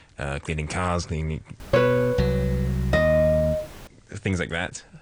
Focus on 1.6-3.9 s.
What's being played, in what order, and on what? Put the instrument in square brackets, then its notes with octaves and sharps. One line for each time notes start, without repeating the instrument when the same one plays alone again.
[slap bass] B2 [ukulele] B4 C#5
[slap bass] C2 F#3
[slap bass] D#2 [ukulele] D#5